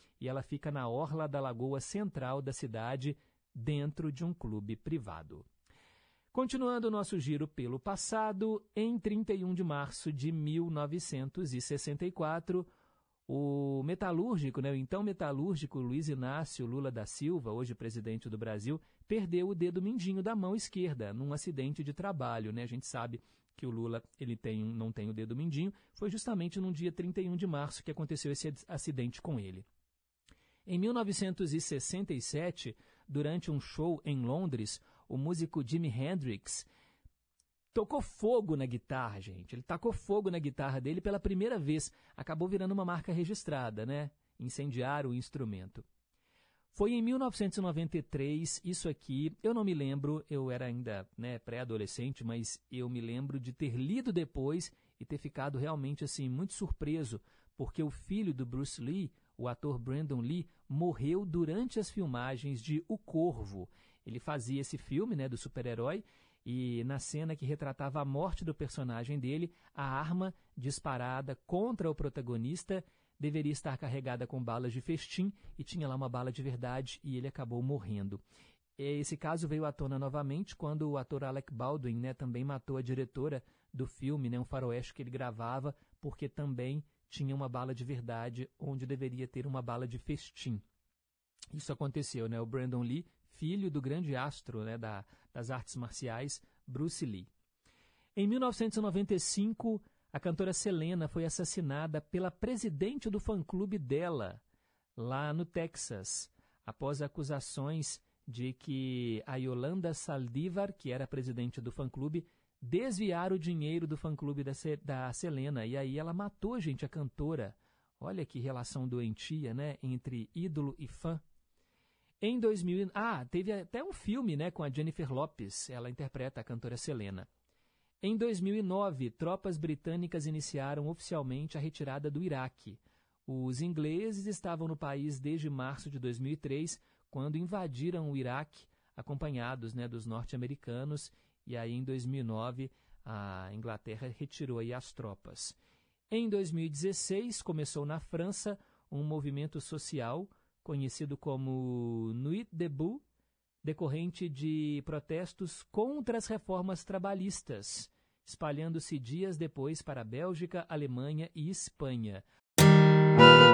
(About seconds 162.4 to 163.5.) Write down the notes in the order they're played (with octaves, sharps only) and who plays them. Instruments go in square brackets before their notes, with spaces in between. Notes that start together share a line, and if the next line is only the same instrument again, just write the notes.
[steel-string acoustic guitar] D#3 G3
[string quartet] A#2 B4 F6